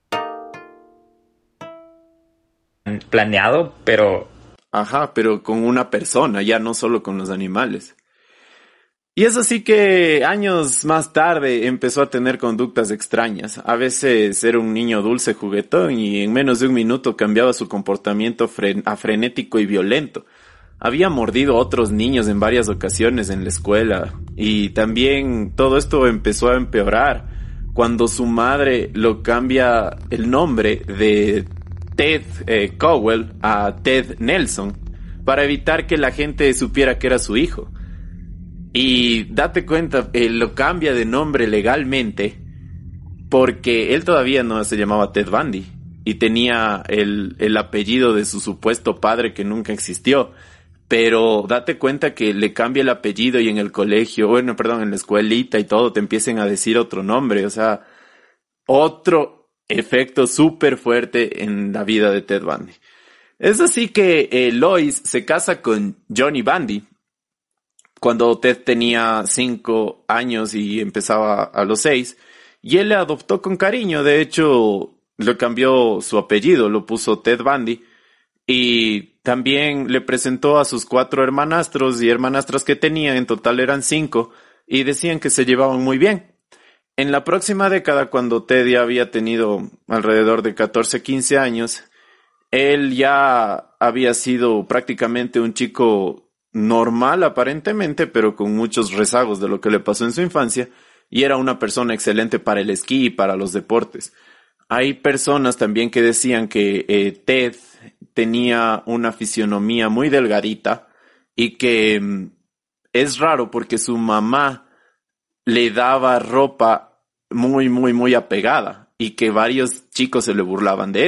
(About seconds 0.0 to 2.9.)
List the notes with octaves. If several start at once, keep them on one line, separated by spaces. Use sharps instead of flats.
A#3 D#4 G4 A4 D#5 F5
F4
E4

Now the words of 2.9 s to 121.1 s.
planeado, pero Ajá, pero con una persona, ya no solo con los animales. Y es así que años más tarde empezó a tener conductas extrañas. A veces era un niño dulce juguetón y en menos de un minuto cambiaba su comportamiento a frenético y violento. Había mordido a otros niños en varias ocasiones en la escuela y también todo esto empezó a empeorar cuando su madre lo cambia el nombre de Ted eh, Cowell a Ted Nelson para evitar que la gente supiera que era su hijo. Y date cuenta, él lo cambia de nombre legalmente porque él todavía no se llamaba Ted Bundy y tenía el, el apellido de su supuesto padre que nunca existió. Pero date cuenta que le cambia el apellido y en el colegio, bueno, perdón, en la escuelita y todo te empiecen a decir otro nombre. O sea, otro, efecto súper fuerte en la vida de Ted Bundy. Es así que eh, Lois se casa con Johnny Bundy cuando Ted tenía cinco años y empezaba a los seis, y él le adoptó con cariño. De hecho, le cambió su apellido, lo puso Ted Bundy, y también le presentó a sus cuatro hermanastros y hermanastras que tenía, en total eran cinco, y decían que se llevaban muy bien. En la próxima década, cuando Teddy había tenido alrededor de 14, 15 años, él ya había sido prácticamente un chico normal aparentemente, pero con muchos rezagos de lo que le pasó en su infancia, y era una persona excelente para el esquí y para los deportes. Hay personas también que decían que eh, Ted tenía una fisionomía muy delgadita y que mm, es raro porque su mamá le daba ropa muy, muy, muy apegada y que varios chicos se le burlaban de